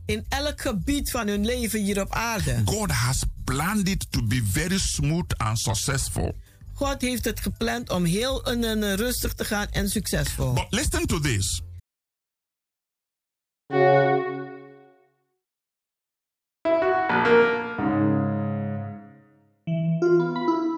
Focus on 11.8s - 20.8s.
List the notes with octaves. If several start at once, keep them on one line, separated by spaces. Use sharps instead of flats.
C#3 F#4
E4
F#4
A#1
A#3
G#2 C#3
E3
F4
B3
B5
E4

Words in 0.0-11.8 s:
in elk gebied van hun leven hier op aarde. God has planned it to be very smooth and successful. God heeft het gepland om heel en, rustig te gaan en succesvol. But listen to this.